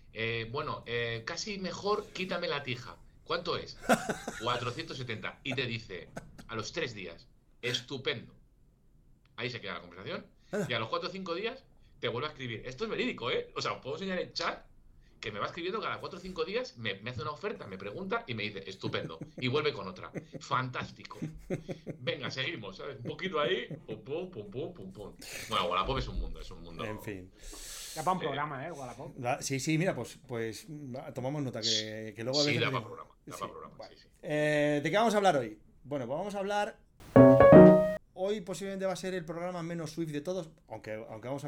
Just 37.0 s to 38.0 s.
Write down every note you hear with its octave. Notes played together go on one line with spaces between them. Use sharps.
C3 C#5
C#5
D#3 F#3 D#5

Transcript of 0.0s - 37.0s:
Eh, bueno, eh, casi mejor quítame la tija. ¿Cuánto es? 470. Y te dice, a los 3 días, estupendo. Ahí se queda la conversación. Y a los 4 o 5 días te vuelve a escribir. Esto es verídico, ¿eh? O sea, os puedo enseñar en chat que me va escribiendo cada 4 o 5 días, me, me hace una oferta, me pregunta y me dice, estupendo. Y vuelve con otra. Fantástico. Venga, seguimos, ¿sabes? Un poquito ahí, pum, pum, pum, pum, pum, pum. Bueno, Wallapop es un mundo, es un mundo. en fin. Ya para un Sí. programa, ¿eh? Wallapop. La- Sí, sí, mira, pues, pues tomamos nota que, que luego a Sí, da para programa, da Sí, para programa, vale. sí, sí. Eh, ¿De qué vamos a hablar hoy? Bueno, pues vamos a hablar.